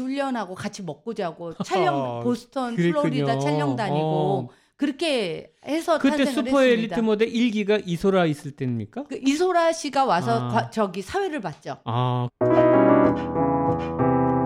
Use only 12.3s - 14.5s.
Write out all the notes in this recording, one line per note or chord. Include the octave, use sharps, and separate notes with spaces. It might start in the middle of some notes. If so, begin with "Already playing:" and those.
B2 D#4
E4
D#4
G3 C#4
D4
E2
C#3 E3
E2
C3 E3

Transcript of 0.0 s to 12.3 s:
훈련하고 같이 먹고 자고 촬영 어, 보스턴 그랬군요. 플로리다 촬영 다니고 어. 그렇게 해서 그때 슈퍼. 엘리트 모델 1기가 이소라 있을 때입니까? 그 이소라 씨가 와서 아. 과- 저기 사회를 봤죠. 아,